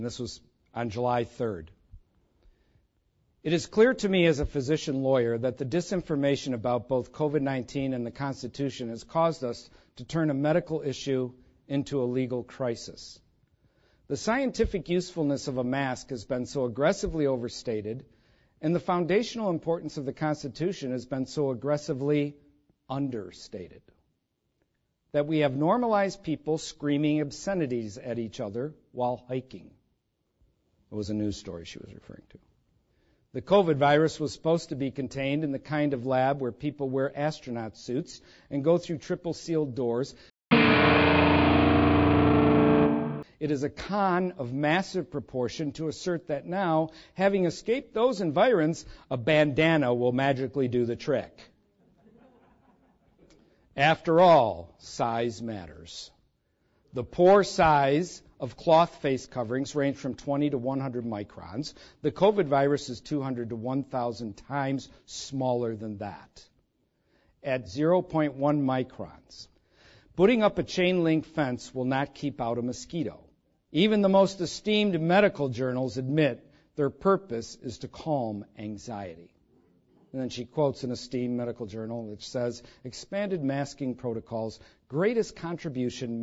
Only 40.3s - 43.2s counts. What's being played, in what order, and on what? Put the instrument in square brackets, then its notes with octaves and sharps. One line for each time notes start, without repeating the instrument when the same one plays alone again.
[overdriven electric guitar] D3 A#3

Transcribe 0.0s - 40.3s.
This was on July 3rd. It is clear to me as a physician lawyer that the disinformation about both COVID-19 and the Constitution has caused us to turn a medical issue into a legal crisis. The scientific usefulness of a mask has been so aggressively overstated, and the foundational importance of the Constitution has been so aggressively understated that we have normalized people screaming obscenities at each other while hiking. It was a news story she was referring to. The COVID virus was supposed to be contained in the kind of lab where people wear astronaut suits and go through triple sealed doors.